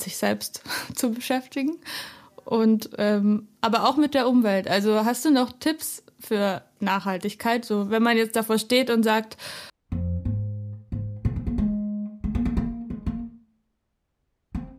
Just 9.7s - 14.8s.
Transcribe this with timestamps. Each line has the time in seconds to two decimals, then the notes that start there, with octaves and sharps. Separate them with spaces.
9.92 F2
10.25 G#2
10.92 G#2
11.25 A#2
11.36 C4
11.47 A#3
11.58 G#3
12.24 G#3
12.35 A#3
12.45 A#3
12.57 A#3
12.90 G#3
13.06 A#3
14.55 C4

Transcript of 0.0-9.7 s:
sich selbst zu beschäftigen und ähm, aber auch mit der Umwelt. Also hast du noch Tipps für Nachhaltigkeit? So, wenn man jetzt davor steht und sagt,